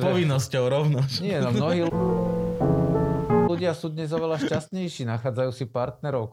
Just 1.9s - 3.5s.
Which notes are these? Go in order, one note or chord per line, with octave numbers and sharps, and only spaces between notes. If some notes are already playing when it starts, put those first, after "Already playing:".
A2 F3 B4
F#4
A#4
C5
B4
F2 C#3 E3
A4
A#2 F3 G#4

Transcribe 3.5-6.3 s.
ľudia sú dnes oveľa šťastnejší, nachádzajú si partnerov